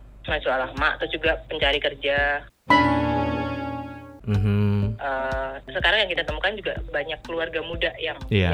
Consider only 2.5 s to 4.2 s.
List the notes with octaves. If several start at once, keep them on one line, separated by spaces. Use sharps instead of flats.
E2 A#2 C#4 D4 B5